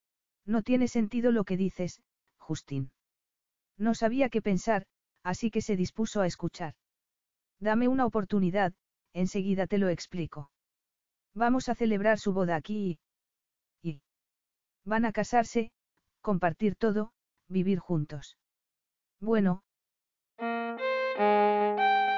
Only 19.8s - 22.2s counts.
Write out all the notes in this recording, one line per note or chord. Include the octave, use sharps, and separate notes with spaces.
A#3
C5
G#3
G5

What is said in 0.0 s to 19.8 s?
No tiene sentido lo que dices, Justin. No sabía qué pensar, así que se dispuso a escuchar. Dame una oportunidad, enseguida te lo explico. Vamos a celebrar su boda aquí y... y... Van a casarse, compartir todo, vivir juntos. Bueno,